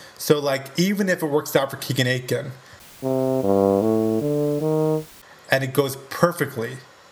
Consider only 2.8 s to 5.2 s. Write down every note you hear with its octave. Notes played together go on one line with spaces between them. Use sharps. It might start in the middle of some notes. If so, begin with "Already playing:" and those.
C3
G2
A2
D3
D#3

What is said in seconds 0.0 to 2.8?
So, like, even if it works out for Keegan Akin